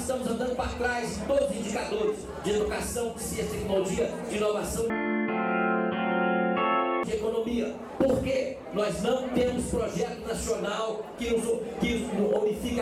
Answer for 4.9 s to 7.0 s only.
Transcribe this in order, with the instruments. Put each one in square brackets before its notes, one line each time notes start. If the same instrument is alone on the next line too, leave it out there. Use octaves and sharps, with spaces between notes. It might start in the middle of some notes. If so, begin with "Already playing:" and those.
Already playing: [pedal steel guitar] A3 D4 F4
F#3 A3 C4 F4
F#3 A3 C4 F4
C4 F4 A4 C#5 E5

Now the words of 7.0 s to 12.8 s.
de economia. Por quê? Nós não temos projeto nacional que, nos, que unifica